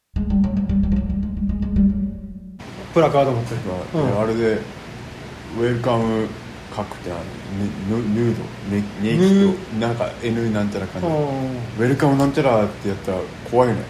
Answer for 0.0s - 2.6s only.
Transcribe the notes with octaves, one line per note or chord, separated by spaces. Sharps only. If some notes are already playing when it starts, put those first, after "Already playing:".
G#3
G3
F#3
F3
G3
G3
F3
F#3
G3
G#3
G3
G#3
G#3
G3
F#3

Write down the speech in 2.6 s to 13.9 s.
プラカード持ってる。ゃん、うん。あれでウェルカム書くって何ヌヌード？ネネイキッドなんか N なんちゃら感じ、うウェルカムなんちゃらってやったら 怖いよね。